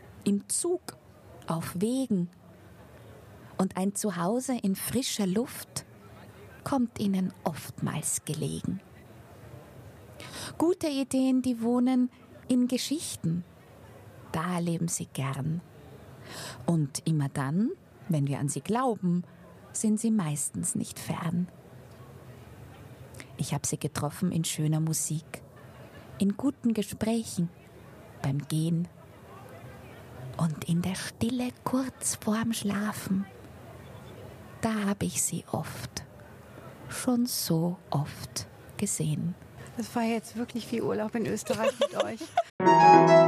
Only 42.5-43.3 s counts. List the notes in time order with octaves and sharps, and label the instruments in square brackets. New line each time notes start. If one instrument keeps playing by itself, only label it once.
[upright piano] F#3
[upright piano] E3 [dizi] A#5
[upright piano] F#3 [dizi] G#5
[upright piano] E3
[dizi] E5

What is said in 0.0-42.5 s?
im Zug, auf Wegen. Und ein Zuhause in frischer Luft kommt ihnen oftmals gelegen. Gute Ideen, die wohnen in Geschichten. Da leben sie gern. Und immer dann, wenn wir an sie glauben, sind sie meistens nicht fern. Ich habe sie getroffen in schöner Musik, in guten Gesprächen, beim Gehen und in der Stille kurz vorm Schlafen. Da habe ich sie oft, schon so oft gesehen. Das war jetzt wirklich wie Urlaub in Österreich mit euch.